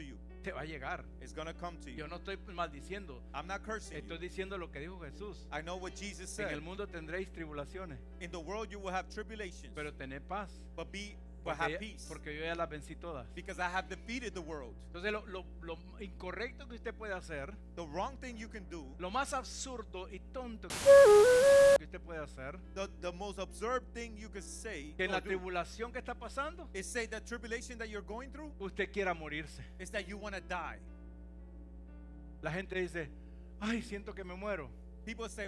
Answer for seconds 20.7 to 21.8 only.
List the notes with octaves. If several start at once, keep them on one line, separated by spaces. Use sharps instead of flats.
C#5
G#4
B4
C#5